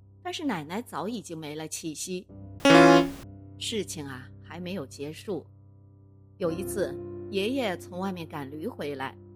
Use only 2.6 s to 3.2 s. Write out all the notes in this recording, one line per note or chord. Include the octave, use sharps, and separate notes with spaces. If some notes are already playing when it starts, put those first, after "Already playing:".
E3 C#4 F4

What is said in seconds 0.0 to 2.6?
但是奶奶早已经没了气息，